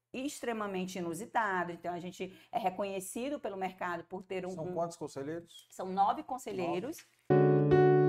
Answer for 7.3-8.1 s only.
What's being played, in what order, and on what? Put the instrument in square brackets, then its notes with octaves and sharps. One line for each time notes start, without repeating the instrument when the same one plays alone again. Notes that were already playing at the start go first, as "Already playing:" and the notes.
Already playing: [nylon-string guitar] D3 G#3 C#4 [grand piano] F#4
[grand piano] F#4